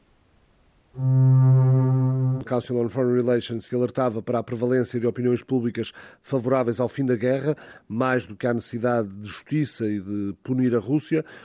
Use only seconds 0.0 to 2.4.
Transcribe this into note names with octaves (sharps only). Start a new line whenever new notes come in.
C3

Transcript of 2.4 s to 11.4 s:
Council on Foreign Relations que alertava para a prevalência de opiniões públicas favoráveis ao fim da guerra, mais do que à necessidade de justiça e de punir a Rússia.